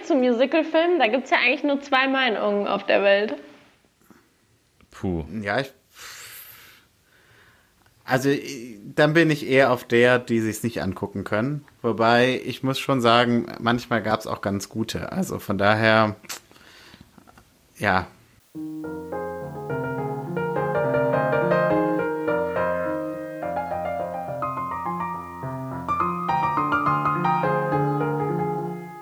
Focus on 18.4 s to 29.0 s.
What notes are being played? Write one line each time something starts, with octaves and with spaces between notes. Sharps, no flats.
D#3
F2 A#4
F2 G#4 C5
D2
G#4
C3 A#4
A#4
D2 G#4
F3
A#4
D2 G#4 C5
A#4 D5
C3
A#4 D5
D2 C5 D#5
A#4 D5
F3
C5 D#5
D#3 G#4 C5
D#3 A#4
F2 A#4 D5
F2 C5 D#5
D#3
D#3
F2 D5 F5
F5 G#5
F2 D#5 G5
D5 F5
F2 C5 D#5
D#5 G5
C3 D5 F5
C6 D#6
F2 C6 D#6
A#5 D6
F3 G#5 C6
A#5 D6
F2
C3
F2
D6
F3 C6 D#6
D2 G5 A#5
A#5 D6
D3 C6 D#6
D6 F6
D2 C6 D#6
C6 D#6
F3
G5 A#5
D2 G#4 C5
D3 G#4
D2 A#4
G#4
F3
G#4
F3